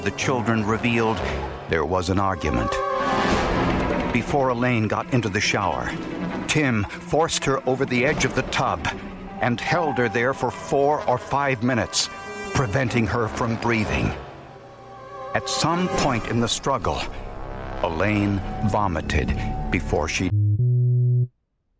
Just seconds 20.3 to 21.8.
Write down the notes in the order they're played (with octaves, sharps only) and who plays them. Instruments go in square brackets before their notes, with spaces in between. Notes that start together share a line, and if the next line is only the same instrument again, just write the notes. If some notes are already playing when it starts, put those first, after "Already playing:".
Already playing: [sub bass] G#2
B2